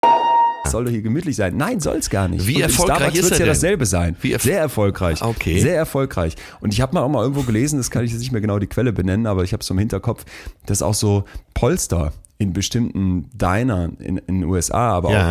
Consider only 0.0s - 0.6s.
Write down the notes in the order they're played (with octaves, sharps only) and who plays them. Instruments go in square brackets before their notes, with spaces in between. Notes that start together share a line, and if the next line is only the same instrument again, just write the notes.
[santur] A#5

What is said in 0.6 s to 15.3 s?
Es soll doch hier gemütlich sein. Nein, soll es gar nicht. Wie Und erfolgreich Starbucks ist er ja denn? dasselbe sein. Wie erf- Sehr erfolgreich. Okay. Sehr erfolgreich. Und ich habe mal auch mal irgendwo gelesen, das kann ich jetzt nicht mehr genau die Quelle benennen, aber ich habe es so im Hinterkopf, dass auch so Polster in bestimmten Dinern in, in den USA, aber Ja.